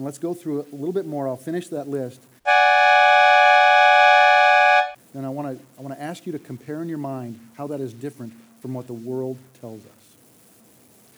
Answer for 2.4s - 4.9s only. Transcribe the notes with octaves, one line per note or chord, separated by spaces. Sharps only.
D5 F#5 G#5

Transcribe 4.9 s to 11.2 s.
Then I want to I want to ask you to compare in your mind how that is different from what the world tells us.